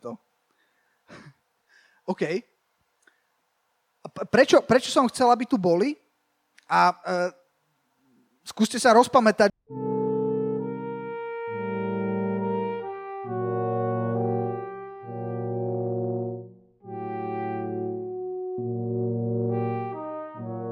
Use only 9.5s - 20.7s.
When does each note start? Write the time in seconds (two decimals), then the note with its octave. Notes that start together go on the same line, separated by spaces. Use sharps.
9.70 C3 D#3 G3 A4
10.59 A#4
11.48 A2 G3
12.37 A#4
12.82 G4
13.26 A#2 F#3 F#4
14.14 G4
15.03 A#2 F#3
16.81 A2 F#3 G4
17.70 F#4
18.59 A#2 F#3
19.48 G4
19.92 D#4
20.37 A#2 F#3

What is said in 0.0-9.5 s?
to. OK. Prečo, prečo som chcel, aby tu boli? A e, skúste sa rozpamätať,